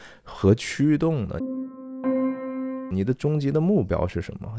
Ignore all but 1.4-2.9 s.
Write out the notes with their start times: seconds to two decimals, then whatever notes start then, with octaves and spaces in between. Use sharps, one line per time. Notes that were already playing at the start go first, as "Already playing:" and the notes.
Already playing: C4
2.04 C4